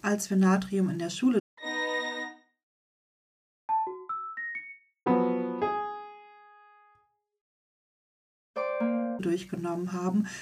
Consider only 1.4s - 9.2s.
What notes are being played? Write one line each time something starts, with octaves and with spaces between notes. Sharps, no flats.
B3 D#4 A#6
A5
F#4
E6
A#6
C#7
F3 F#3 B3
G#4
C5 D5 G5 C6 D6
A#3